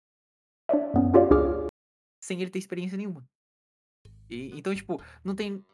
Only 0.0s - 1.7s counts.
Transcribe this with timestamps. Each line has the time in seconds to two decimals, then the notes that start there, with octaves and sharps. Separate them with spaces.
0.69 D4 C#5 D5 E5
0.94 F#2 B3 C#4
1.14 C#4 F4 G4 C#5 D5 F5
1.31 C#2 D4 F4 G#4 D6 F6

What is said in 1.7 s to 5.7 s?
sem ele ter experiência nenhuma. E- então, tipo, não tem.